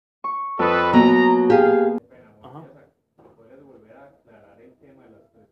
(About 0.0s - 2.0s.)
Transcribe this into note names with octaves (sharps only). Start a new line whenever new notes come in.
C#6
F2 A4 B4 D#6
B2 F#3 A#3 B3 A#5
G4 G#4 F5